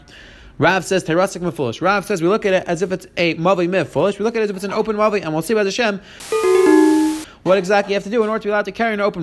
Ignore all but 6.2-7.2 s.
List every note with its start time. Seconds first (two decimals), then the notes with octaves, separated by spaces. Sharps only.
6.32 A4
6.43 F#4
6.55 G4
6.66 D#4